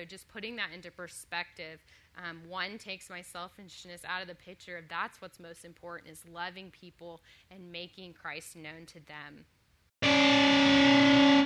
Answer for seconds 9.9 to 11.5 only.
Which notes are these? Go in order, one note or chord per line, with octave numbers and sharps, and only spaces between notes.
C#4 D5